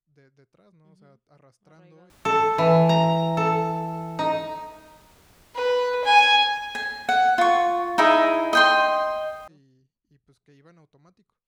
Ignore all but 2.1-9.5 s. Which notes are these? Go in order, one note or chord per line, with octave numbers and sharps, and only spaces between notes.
A4
E3
A#5
A4
D#4
B4
G#5
G#5
F#5
F4 C#6
D#4 E4 G#4
D#5 G5 C6